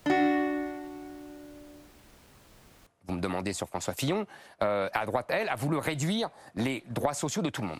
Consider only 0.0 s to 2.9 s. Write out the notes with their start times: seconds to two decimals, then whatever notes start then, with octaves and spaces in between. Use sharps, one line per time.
0.06 D4 F#4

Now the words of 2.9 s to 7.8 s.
vous me demandez sur François Fillon, euh, à droite, elle, a voulu réduire les droits sociaux de tout le monde.